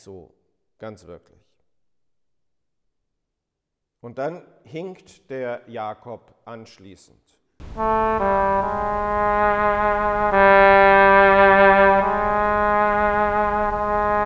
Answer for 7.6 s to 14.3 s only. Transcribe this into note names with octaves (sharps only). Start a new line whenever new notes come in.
A3
G3
G#3
G3
G#3
G#3